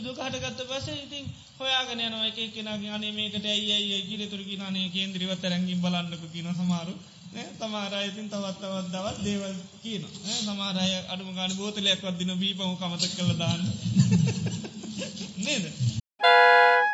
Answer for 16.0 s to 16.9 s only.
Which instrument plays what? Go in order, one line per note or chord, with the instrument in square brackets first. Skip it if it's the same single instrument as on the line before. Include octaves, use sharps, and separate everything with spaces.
[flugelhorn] B4 [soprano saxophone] F5 [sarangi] G#5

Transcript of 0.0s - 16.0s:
දුකහටගත්ත පස ඉතින් හොයාගෙන යනවා එක කෙනගේ අනේ මේකට ඇයි ගිල තුරකි නේ කේන්ද්‍රීවත් රැගින් බලන්නක කියන සමාරු තමාරයතින් තවත් තවත් දවත් දේවල් කියන සමාරය අඩුම ගාන බෝතලයක් වත්දින බීපහු කමතක් කළ දාන්න. නේද?